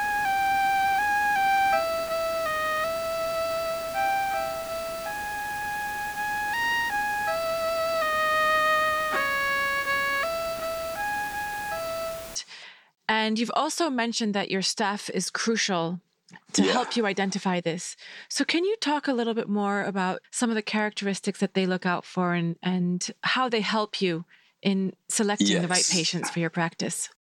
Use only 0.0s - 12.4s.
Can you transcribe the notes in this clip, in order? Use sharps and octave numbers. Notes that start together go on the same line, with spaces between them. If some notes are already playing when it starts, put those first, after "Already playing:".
Already playing: G#5
G5
G#5
G5
E5
E5
D#5
E5
G5
E5
E5
G#5
G#5
A#5
G#5
E5
D#5
C#5
C#5
E5
E5
G#5
G#5
E5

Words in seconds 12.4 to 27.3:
Mm-hmm. And you've also mentioned that your staff is crucial to yeah. help you identify this. So, can you talk a little bit more about some of the characteristics that they look out for and, and how they help you in selecting yes. the right patients for your practice?